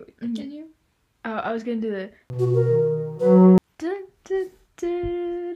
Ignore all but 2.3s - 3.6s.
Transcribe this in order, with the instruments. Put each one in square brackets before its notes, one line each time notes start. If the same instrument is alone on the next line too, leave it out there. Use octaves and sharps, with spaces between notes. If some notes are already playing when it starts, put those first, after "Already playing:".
Already playing: [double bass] B2
[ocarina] F#4
A#4
[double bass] D#3
[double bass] F#3 [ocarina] B4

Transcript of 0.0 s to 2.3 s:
wait Mhm. Continue. Oh, I was gonna do the.